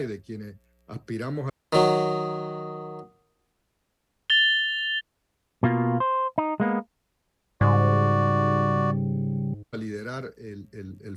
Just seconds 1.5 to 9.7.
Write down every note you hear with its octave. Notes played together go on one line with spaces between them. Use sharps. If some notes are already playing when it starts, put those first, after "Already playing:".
D#3 F#3
A6 F7 G7
B2 A#3 F4
C5
D#4
G#3 A#3 B3
G#2 C#3 G3 F#4 D5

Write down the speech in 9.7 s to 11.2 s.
a liderar el,